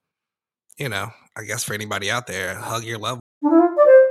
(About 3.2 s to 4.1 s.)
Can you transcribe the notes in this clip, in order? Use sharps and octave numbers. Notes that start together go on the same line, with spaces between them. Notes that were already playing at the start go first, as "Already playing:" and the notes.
D4
E4
F4
D5
C5